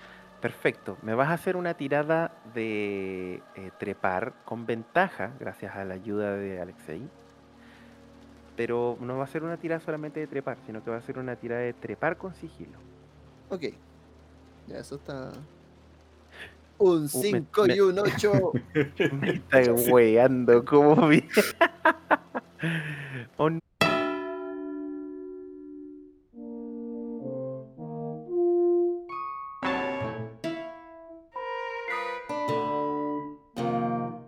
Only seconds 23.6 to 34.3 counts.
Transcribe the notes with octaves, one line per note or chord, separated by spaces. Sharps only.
D4 F#4 E5
A#3 D4
C3 A3 C5
D#3 A#3
F4
C#6 D#6
G1 D#2 C3 F#3 C4 C#5 A5 B5
A#2 A3 E4
E4 F5 C#6
A#4 C5 B5
G3 F4 B4 D#6 B6 C7
D4 B5
D2 D3
F2 C3 D#3 A#3